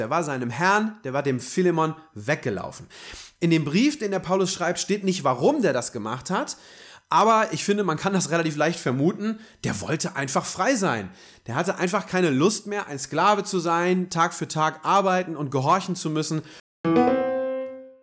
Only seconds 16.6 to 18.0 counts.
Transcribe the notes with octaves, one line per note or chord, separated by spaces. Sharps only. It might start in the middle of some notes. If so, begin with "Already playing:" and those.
E3
B3
C4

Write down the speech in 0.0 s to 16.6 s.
Der war seinem Herrn, der war dem Philemon weggelaufen. In dem Brief, den der Paulus schreibt, steht nicht, warum der das gemacht hat, aber ich finde, man kann das relativ leicht vermuten. Der wollte einfach frei sein. Der hatte einfach keine Lust mehr, ein Sklave zu sein, Tag für Tag arbeiten und gehorchen zu müssen.